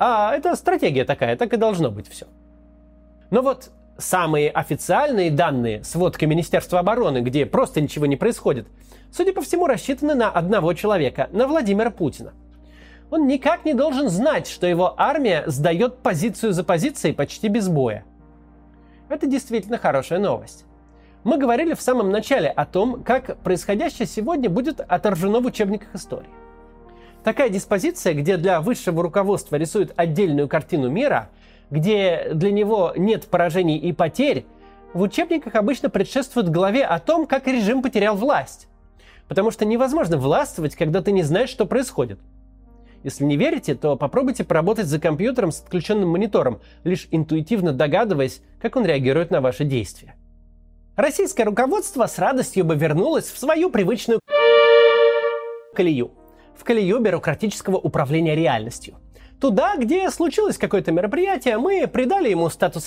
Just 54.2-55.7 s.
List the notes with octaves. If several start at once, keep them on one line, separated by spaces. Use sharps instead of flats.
A#4 D5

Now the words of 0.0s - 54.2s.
а это стратегия такая, так и должно быть все. Но вот самые официальные данные, сводка Министерства обороны, где просто ничего не происходит, судя по всему, рассчитаны на одного человека, на Владимира Путина. Он никак не должен знать, что его армия сдает позицию за позицией почти без боя. Это действительно хорошая новость. Мы говорили в самом начале о том, как происходящее сегодня будет отражено в учебниках истории. Такая диспозиция, где для высшего руководства рисуют отдельную картину мира, где для него нет поражений и потерь, в учебниках обычно предшествует главе о том, как режим потерял власть. Потому что невозможно властвовать, когда ты не знаешь, что происходит. Если не верите, то попробуйте поработать за компьютером с отключенным монитором, лишь интуитивно догадываясь, как он реагирует на ваши действия. Российское руководство с радостью бы вернулось в свою привычную